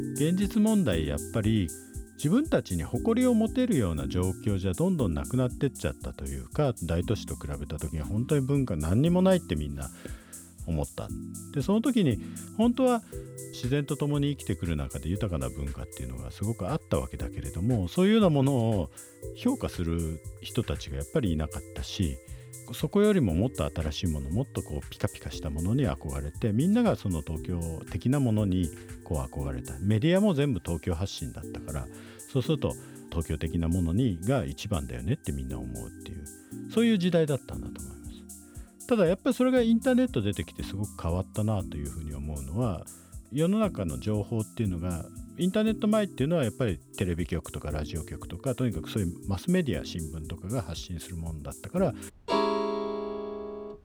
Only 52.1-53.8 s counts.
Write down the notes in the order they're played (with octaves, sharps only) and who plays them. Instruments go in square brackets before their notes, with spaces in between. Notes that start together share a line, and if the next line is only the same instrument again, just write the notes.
[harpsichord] G#3 C#4 E4 G4 A#4